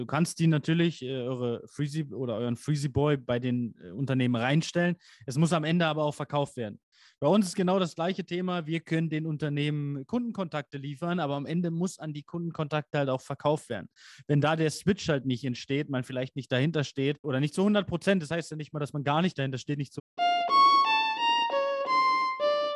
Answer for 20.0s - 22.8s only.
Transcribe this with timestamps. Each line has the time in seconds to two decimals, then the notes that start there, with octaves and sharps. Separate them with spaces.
20.19 F5
20.50 C#6
20.87 A5
21.20 A#5
21.53 C#5
21.88 C6
22.41 D5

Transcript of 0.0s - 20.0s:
Du kannst die natürlich, äh, eure Freezy oder euren Freezy Boy bei den äh, Unternehmen reinstellen. Es muss am Ende aber auch verkauft werden. Bei uns ist genau das gleiche Thema. Wir können den Unternehmen Kundenkontakte liefern, aber am Ende muss an die Kundenkontakte halt auch verkauft werden. Wenn da der Switch halt nicht entsteht, man vielleicht nicht dahinter steht oder nicht zu 100 Prozent, das heißt ja nicht mal, dass man gar nicht dahinter steht, nicht zu